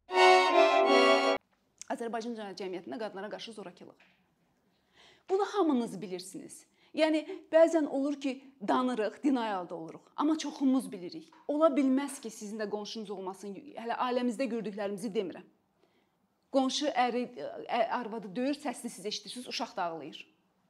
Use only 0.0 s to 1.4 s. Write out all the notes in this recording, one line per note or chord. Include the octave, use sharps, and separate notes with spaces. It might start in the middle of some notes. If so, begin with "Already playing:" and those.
C#4 F#4 E5 F#5 A#5 C6
D4 F4 G4 E5
B3 C#4 G4 E5 C#6 F6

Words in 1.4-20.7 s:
Azərbaycan cəmiyyətində qadınlara qarşı zorakılıq. Bunu hamınız bilirsiniz. Yəni bəzən olur ki, danırıq, denialda oluruq, amma çoxumuz bilirik. Ola bilməz ki, sizin də qonşunuz olmasın. Hələ ailəmizdə gördüklərimizi demirəm. Qonşu əri arvadı döyür, səsini siz eşidirsiniz, uşaq da ağlayır.